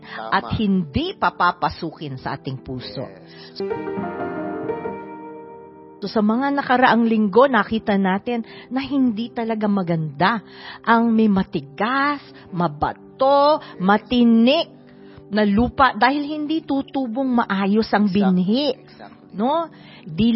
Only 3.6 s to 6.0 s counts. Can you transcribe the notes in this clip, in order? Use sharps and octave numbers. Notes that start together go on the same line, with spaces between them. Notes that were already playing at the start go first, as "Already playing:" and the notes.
Already playing: G3 G4
A#4
D#3
G4
F2
F4
G1 F4
D#4
G3
A4
D#3
A#4
G3 A#4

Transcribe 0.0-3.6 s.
Tama. at hindi papapasukin sa ating puso. Yes.